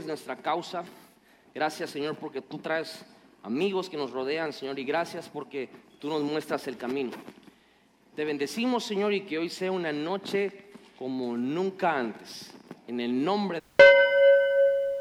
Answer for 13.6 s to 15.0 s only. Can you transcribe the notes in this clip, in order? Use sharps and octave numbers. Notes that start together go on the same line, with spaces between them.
C#5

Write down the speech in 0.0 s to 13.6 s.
nuestra causa. Gracias, Señor, porque tú traes amigos que nos rodean, Señor, y gracias porque tú nos muestras el camino. Te bendecimos, Señor, y que hoy sea una noche como nunca antes. En el nombre